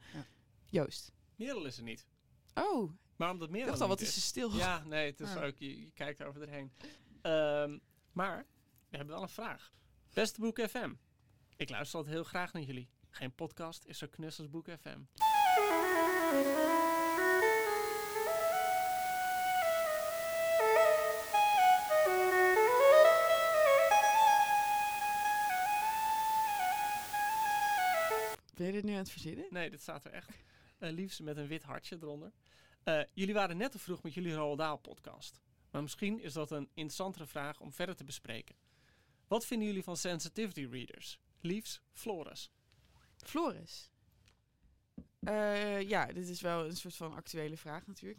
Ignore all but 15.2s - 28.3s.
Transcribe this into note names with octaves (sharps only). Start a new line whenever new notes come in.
A5
G#5
F#5
G#4
E4
F#4
E4
F#4
E4
C#4
C#4
D#4
E4
F#4
A4
G#4
A4
E5
E5
F#5
E5
D#5
E5
A4
E5
D#5
G#5
F#5
D#5
F#4
F#4
A4
B4
C#5
D#5
E5
E5
D#5
C#5
E5
G#5
G#5
A5
G#5
G#5
G#5
G#5
F#5
G#5
A5
G#5
F#5
G#5
G#5
A5
G#5
G#5
F#5
E5
A4